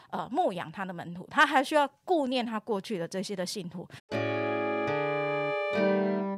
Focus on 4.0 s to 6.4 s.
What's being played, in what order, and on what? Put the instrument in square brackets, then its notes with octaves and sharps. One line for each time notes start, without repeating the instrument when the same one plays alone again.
[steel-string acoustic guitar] A2 C#4 F#4 [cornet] G#4 [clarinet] D5
[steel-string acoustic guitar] D3
[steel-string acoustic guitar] D#3 A3 B3 [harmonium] G3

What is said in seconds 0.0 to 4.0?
呃牧养他的门徒，他还需要顾念他过去的这些的信徒。